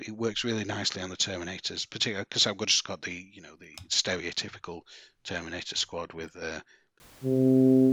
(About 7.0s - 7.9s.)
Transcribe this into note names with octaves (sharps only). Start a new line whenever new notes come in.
C3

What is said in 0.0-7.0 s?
It works really nicely on the Terminators, particularly because I've just got the you know the stereotypical Terminator squad with a